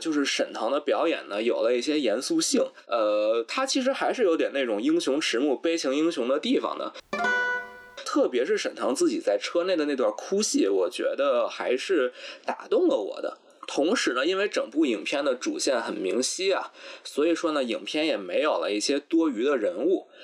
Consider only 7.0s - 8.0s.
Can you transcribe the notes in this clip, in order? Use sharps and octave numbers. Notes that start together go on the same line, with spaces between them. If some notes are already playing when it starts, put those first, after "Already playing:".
D5
F5
B4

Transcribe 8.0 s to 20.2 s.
特别是沈腾自己在车内的那段哭戏，我觉得还是打动了我的。同时呢，因为整部影片的主线很明晰啊，所以说呢，影片也没有了一些多余的人物。